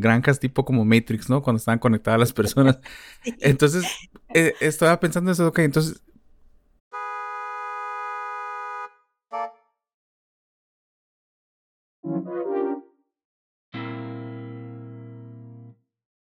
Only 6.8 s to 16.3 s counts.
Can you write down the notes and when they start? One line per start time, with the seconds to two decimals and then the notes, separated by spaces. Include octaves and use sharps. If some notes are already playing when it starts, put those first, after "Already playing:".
6.93 G#4 B4
9.33 A#3 A4 D5
12.03 D#3 F3 F#3 C#4 E4 F4
12.25 F4 B4 C#5 D#5
12.44 C#4 D4 F4 G4 A#4
13.74 A#2 G3 A#3 C4 E4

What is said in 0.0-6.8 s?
granjas tipo como Matrix, ¿no? Cuando estaban conectadas las personas. Entonces, eh, estaba pensando eso, ok, entonces